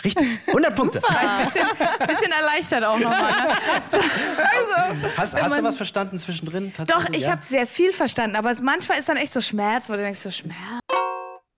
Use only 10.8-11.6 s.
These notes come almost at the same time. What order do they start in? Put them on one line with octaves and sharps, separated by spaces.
C5 F#4 A#4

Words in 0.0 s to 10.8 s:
Richtig. 100 Punkte. Ein bisschen, bisschen erleichtert auch nochmal. Ne? Hast, hast du was verstanden zwischendrin? Doch, ich Ja? habe sehr viel verstanden, aber manchmal ist dann echt so Schmerz, wo du denkst so Schmerz,